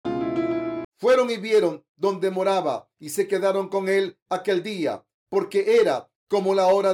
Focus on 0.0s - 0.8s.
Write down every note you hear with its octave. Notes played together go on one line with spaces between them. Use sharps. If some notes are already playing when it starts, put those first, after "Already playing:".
C#2 B2 G#3 F4
E4
E4
E4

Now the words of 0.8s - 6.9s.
Fueron y vieron donde moraba y se quedaron con él aquel día, porque era como la hora